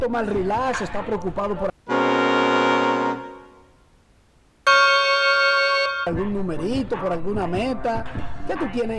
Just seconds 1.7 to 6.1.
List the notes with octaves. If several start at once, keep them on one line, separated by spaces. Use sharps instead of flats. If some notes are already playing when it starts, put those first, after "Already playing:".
B2 G#3 C4 C#4 A#4
C#5 C#6 F6 G6